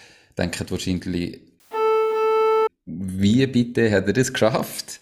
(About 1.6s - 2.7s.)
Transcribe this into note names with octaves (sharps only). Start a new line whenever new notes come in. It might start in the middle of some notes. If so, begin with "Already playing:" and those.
A4
A4